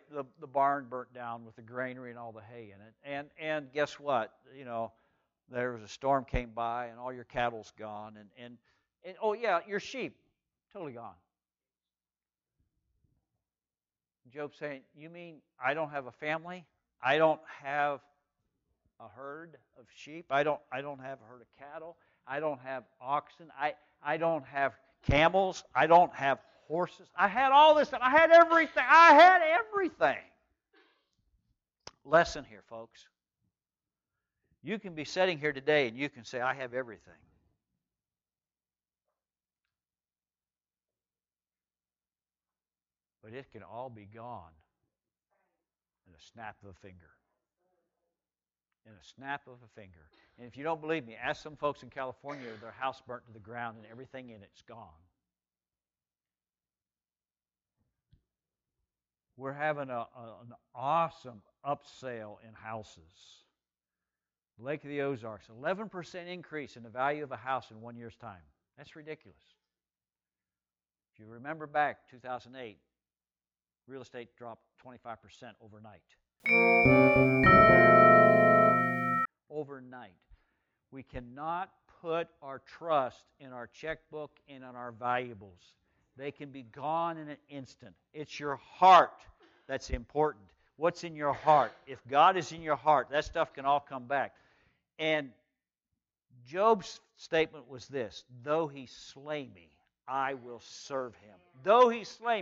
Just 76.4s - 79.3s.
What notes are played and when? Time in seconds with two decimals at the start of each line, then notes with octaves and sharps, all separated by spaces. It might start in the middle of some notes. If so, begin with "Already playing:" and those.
76.46 F3 A#3 C#7 D7
76.85 C3 C#4 D5
77.16 C3
77.44 D1 C2 F#3 G#3 A3 E6 A#6
77.67 B2 F3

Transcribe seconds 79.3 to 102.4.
Overnight. We cannot put our trust in our checkbook and in our valuables. They can be gone in an instant. It's your heart that's important what's in your heart. If God is in your heart, that stuff can all come back. And Job's statement was this Though he slay me, I will serve him. Though he slay